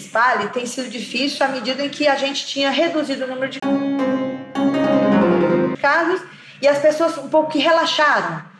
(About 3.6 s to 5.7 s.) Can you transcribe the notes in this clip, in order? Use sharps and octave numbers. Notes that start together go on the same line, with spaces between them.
C#4
C4
C#4
D#4
C#4
C4
G#3
F#3
F3
D#3
F3
C4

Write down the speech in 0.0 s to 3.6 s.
espalhe, tem sido difícil à medida em que a gente tinha reduzido o número de